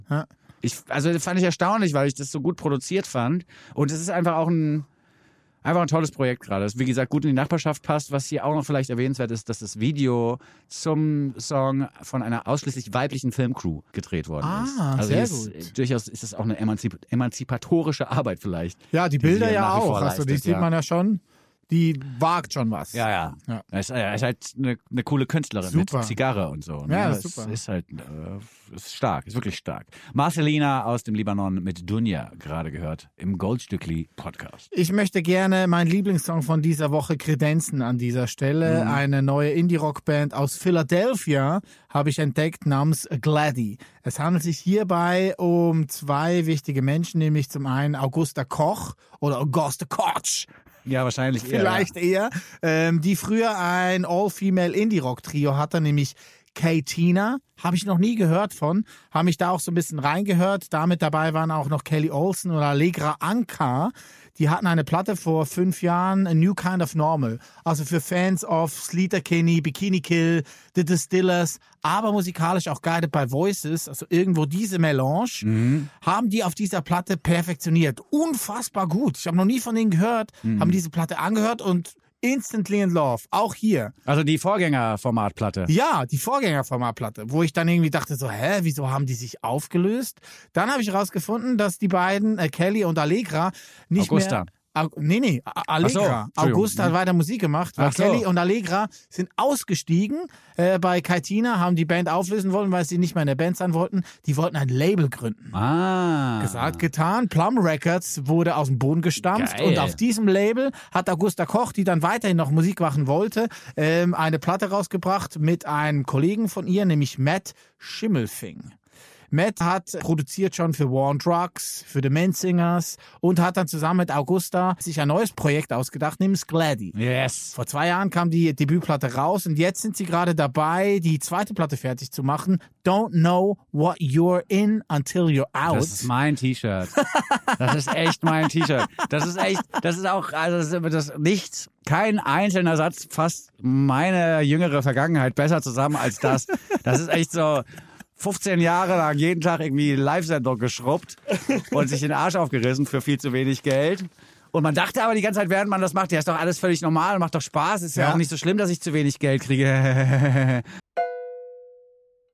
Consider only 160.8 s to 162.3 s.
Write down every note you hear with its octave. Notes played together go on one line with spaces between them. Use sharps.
B4 F5